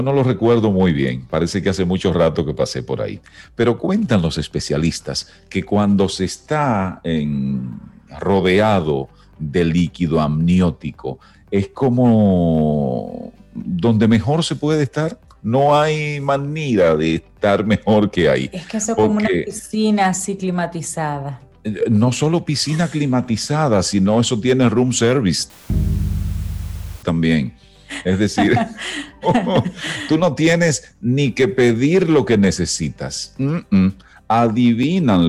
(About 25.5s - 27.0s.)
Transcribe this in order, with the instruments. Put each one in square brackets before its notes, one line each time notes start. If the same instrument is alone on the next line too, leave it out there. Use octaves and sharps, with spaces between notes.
[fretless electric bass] G1 D#2